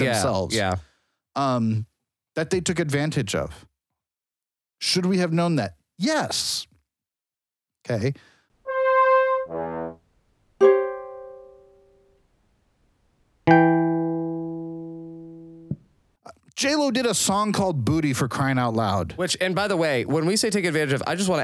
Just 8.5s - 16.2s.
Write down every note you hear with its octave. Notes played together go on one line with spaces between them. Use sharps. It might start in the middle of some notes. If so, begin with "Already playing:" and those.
C5
E2
G4 C5 C#5
E3 G5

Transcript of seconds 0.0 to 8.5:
Yeah, themselves. yeah. um, that they took advantage of. Should we have known that? Yes. Okay.